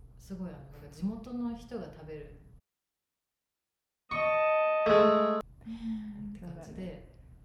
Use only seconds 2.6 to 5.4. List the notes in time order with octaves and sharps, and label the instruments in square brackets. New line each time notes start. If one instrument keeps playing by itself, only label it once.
[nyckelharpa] D#5 A5 [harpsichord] C#6
[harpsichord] G#3 A3